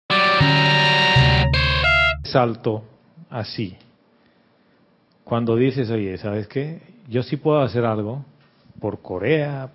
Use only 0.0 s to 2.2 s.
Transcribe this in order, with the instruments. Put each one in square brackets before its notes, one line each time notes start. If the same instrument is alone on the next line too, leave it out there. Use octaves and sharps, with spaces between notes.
[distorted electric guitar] F#3 G3 [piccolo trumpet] D5
[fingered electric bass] D3 C#4 [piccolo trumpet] A#5
[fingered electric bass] D2 C3
[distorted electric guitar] C5 C#5
[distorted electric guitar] E5 [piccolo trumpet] F5